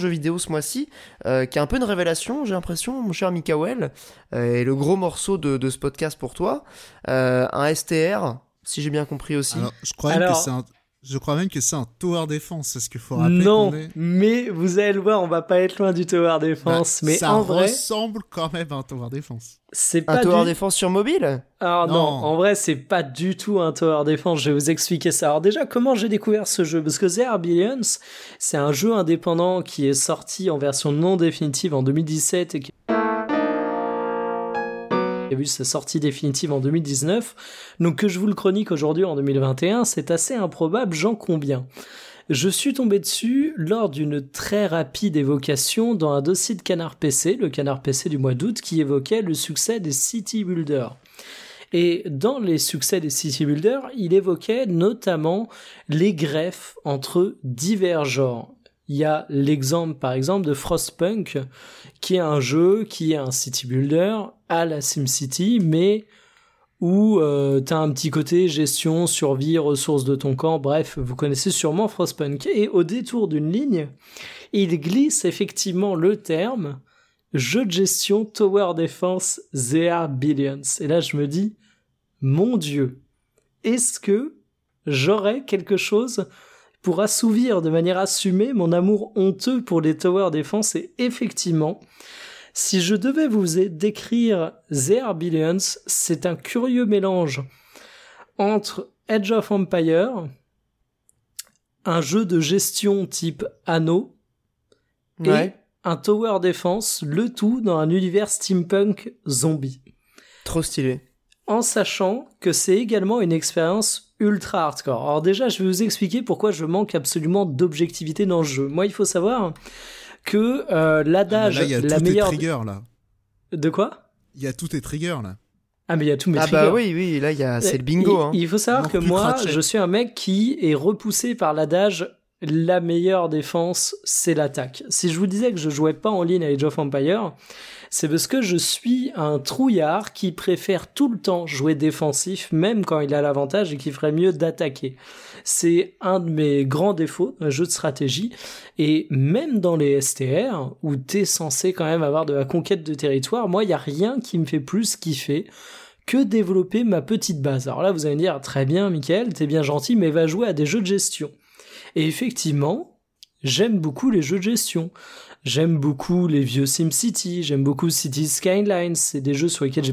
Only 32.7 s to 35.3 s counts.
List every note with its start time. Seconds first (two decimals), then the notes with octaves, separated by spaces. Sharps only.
32.89 A3 A#3 E4
33.29 F3 A#3 D4 D#4
34.55 G#5
34.91 F#3 B3 D6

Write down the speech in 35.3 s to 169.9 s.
a vu sa sortie définitive en 2019. Donc que je vous le chronique aujourd'hui en 2021, c'est assez improbable, j'en conviens. Je suis tombé dessus lors d'une très rapide évocation dans un dossier de Canard PC, le Canard PC du mois d'août, qui évoquait le succès des City Builders. Et dans les succès des City Builders, il évoquait notamment les greffes entre divers genres. Il y a l'exemple, par exemple, de Frostpunk, qui est un jeu qui est un city builder à la SimCity, mais où euh, t'as un petit côté gestion, survie, ressources de ton camp, bref, vous connaissez sûrement Frostpunk. Et au détour d'une ligne, il glisse effectivement le terme jeu de gestion Tower Defense ZR Billions. Et là, je me dis, mon Dieu, est-ce que j'aurais quelque chose pour assouvir de manière assumée mon amour honteux pour les Tower Defense? Et effectivement, si je devais vous décrire ZR Billions, c'est un curieux mélange entre Edge of Empire, un jeu de gestion type Anno, et un tower defense, le tout dans un univers steampunk zombie. Trop stylé. En sachant que c'est également une expérience ultra hardcore. Alors déjà, je vais vous expliquer pourquoi je manque absolument d'objectivité dans le jeu. Moi, il faut savoir que euh, l'adage, Là, il y a la tous meilleure... tes triggers, là. De quoi? Il y a tous tes triggers, là. Ah mais il y a tous mes Ah triggers. bah oui, oui, là, il y a... c'est le bingo. Il, hein. il faut savoir Non que moi, je suis un mec qui est repoussé par l'adage la meilleure défense, c'est l'attaque. Si je vous disais que je jouais pas en ligne à Age of Empire, c'est parce que je suis un trouillard qui préfère tout le temps jouer défensif, même quand il a l'avantage et qui ferait mieux d'attaquer. C'est un de mes grands défauts d'un jeu de stratégie. Et même dans les STR, où t'es censé quand même avoir de la conquête de territoire, moi, il y a rien qui me fait plus kiffer que développer ma petite base. Alors là, vous allez me dire, très bien, Michael, t'es bien gentil, mais va jouer à des jeux de gestion. Et effectivement, j'aime beaucoup les jeux de gestion. J'aime beaucoup les vieux SimCity, j'aime beaucoup Cities Skylines, c'est des jeux sur lesquels j'ai